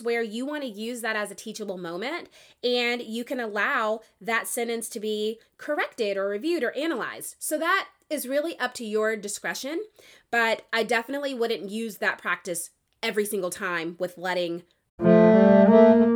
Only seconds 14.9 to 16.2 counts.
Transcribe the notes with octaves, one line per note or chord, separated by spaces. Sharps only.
F3 A3
G3
A3 A#3
A3